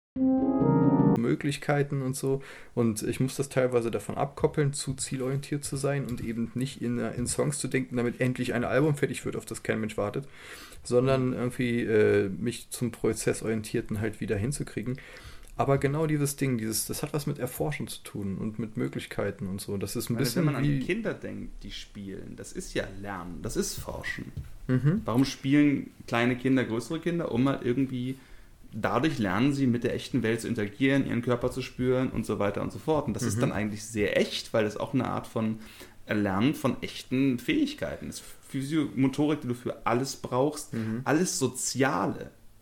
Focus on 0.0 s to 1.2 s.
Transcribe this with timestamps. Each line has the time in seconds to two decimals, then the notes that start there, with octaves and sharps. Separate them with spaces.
0.16 C4
0.38 C#4 E4 G#4
0.60 C#3 E3 G3 D4 A#4
0.81 C3 B3 C#4 D4 F#4
0.99 D3 G3 A#3 B3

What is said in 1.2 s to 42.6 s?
Möglichkeiten und so. Und ich muss das teilweise davon abkoppeln, zu zielorientiert zu sein und eben nicht in, in Songs zu denken, damit endlich ein Album fertig wird, auf das kein Mensch wartet sondern irgendwie äh, mich zum Prozessorientierten halt wieder hinzukriegen. Aber genau dieses Ding, dieses, das hat was mit Erforschen zu tun und mit Möglichkeiten und so. Das ist ein Weil bisschen. Wenn man an Kinder denkt, die spielen, das ist ja Lernen, das ist Forschen. Mhm. Warum spielen kleine Kinder größere Kinder? Um halt irgendwie dadurch lernen sie mit der echten Welt zu interagieren, ihren Körper zu spüren und so weiter und so fort. Und das mhm. ist dann eigentlich sehr echt, weil das auch eine Art von Erlernen von echten Fähigkeiten ist. Physiomotorik, die du für alles brauchst, mhm. alles Soziale